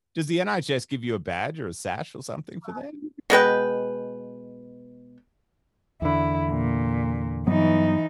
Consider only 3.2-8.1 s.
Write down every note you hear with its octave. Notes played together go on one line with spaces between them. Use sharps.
B2 G#3 B4 G5
E2 D3 E4
A#2
G2 E3 F#3 B3 D#4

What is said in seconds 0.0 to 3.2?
Does the NHS give you a badge or a sash or something for that?